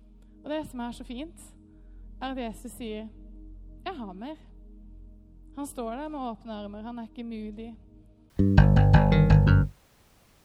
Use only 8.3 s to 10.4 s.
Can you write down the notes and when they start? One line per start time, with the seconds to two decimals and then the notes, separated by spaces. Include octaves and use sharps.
8.39 G2
8.57 G1
8.76 G1
8.93 G1
9.12 D#3
9.30 G1
9.47 F#2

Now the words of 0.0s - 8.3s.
Og det som er så fint, er at Jesus sier, 'Jeg har mer'. Han står der med åpne armer. Han er ikke moody.